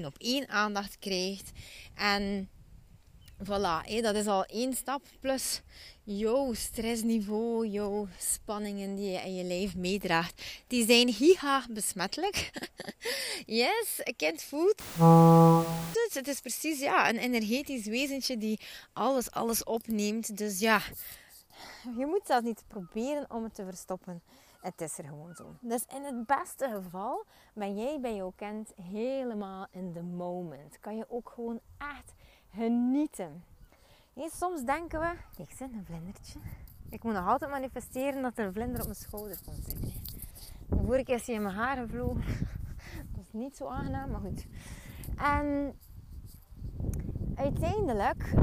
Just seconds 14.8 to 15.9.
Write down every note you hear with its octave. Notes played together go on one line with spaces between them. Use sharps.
E3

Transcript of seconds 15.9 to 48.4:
het. Het is precies ja, een energetisch wezentje die alles, alles opneemt. Dus ja, je moet zelfs niet proberen om het te verstoppen. Het is er gewoon zo. Dus in het beste geval ben jij bij jouw kind helemaal in the moment. Kan je ook gewoon echt genieten soms denken we, kijk eens, een vlindertje. Ik moet nog altijd manifesteren dat er een vlinder op mijn schouder komt zitten. De vorige keer is hij in mijn haren vloog. dat is niet zo aangenaam, maar goed. En uiteindelijk